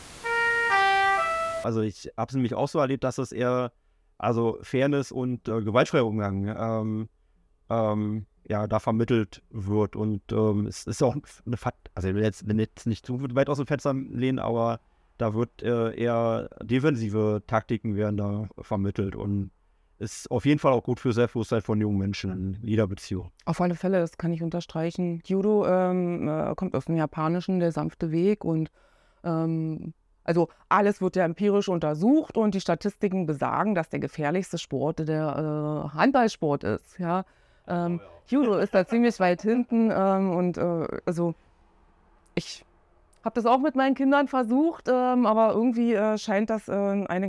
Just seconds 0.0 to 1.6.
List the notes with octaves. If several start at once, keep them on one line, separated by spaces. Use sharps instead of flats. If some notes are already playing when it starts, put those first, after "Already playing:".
A#4
G4
E5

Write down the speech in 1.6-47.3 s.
Also ich habe es nämlich auch so erlebt, dass es eher also Fairness und äh, gewaltfreier Umgang ähm, ähm, ja, da vermittelt wird. Und ähm, es ist auch eine Fakt, also jetzt, wenn jetzt nicht zu weit aus dem Fenster lehnen, aber da wird äh, eher defensive Taktiken werden da vermittelt und ist auf jeden Fall auch gut für Selbstbewusstsein von jungen Menschen in jeder Beziehung. Auf alle Fälle, das kann ich unterstreichen. Judo ähm, äh, kommt aus dem Japanischen, der sanfte Weg und ähm, also alles wird ja empirisch untersucht und die Statistiken besagen, dass der gefährlichste Sport der äh, Handballsport ist. Ja? Ähm, Judo ist da ziemlich weit hinten ähm, und äh, also ich habe das auch mit meinen Kindern versucht, ähm, aber irgendwie äh, scheint das äh, eine